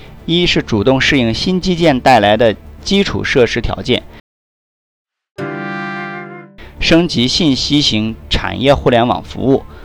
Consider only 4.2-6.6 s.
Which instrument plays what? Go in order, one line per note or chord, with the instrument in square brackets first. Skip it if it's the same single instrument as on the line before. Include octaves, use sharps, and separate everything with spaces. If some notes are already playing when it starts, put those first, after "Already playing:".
[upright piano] D3 E3 [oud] G3 [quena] F4 [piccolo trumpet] G4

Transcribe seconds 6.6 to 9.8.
升级信息型产业互联网服务，